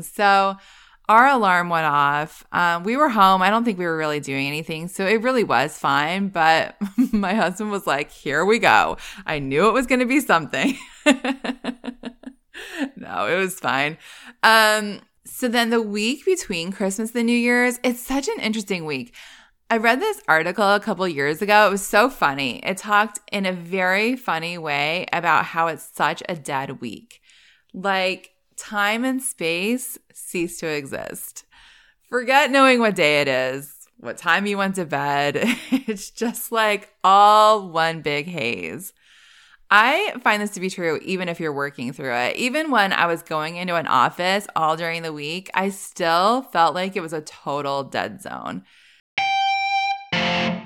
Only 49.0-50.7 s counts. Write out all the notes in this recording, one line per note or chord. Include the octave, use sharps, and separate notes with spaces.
G5
F3 A3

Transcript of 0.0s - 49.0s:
So our alarm went off. Um, we were home. I don't think we were really doing anything. So it really was fine. But my husband was like, here we go. I knew it was going to be something. no, it was fine. Um, so then the week between Christmas and New Year's, it's such an interesting week. I read this article a couple years ago. It was so funny. It talked in a very funny way about how it's such a dead week. Like, time and space cease to exist. Forget knowing what day it is, what time you went to bed. It's just like all one big haze. I find this to be true even if you're working through it. Even when I was going into an office all during the week, I still felt like it was a total dead zone.